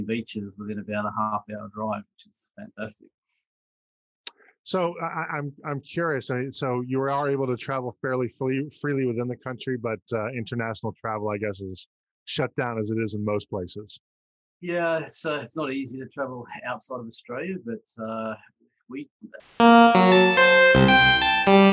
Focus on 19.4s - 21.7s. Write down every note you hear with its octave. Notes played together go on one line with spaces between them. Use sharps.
A#3
F#3
A5
C5
C2
G5
A5
G3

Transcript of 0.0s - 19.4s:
beaches within about a half hour drive, which is fantastic. So I, am I'm, I'm curious. So you are able to travel fairly free, freely within the country, but uh, international travel, I guess, is shut down as it is in most places. Yeah, it's uh, it's not easy to travel outside of Australia, but uh, we